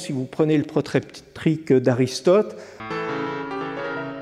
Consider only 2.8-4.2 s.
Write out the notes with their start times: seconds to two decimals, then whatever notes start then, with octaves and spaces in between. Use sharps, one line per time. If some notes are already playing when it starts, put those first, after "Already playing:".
Already playing: A2
2.90 E3 A4
3.09 C#3
3.26 C#3
3.43 C#3
3.51 G4
3.61 E3 A4
3.77 C#3 C#5
3.84 A#4
3.95 C#3 E5